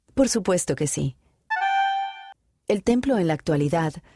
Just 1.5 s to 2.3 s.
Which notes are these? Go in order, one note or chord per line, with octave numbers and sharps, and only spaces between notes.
A5
F#5
G5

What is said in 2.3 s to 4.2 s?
El templo en la actualidad